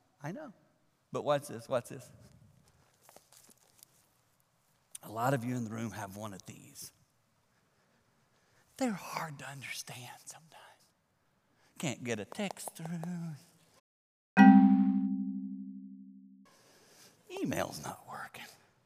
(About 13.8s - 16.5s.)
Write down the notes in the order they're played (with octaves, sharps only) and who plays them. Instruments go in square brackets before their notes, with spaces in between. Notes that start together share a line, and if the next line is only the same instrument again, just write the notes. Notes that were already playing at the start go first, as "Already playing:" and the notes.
[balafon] G3 G#3 C4 G5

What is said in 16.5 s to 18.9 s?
Email's not working.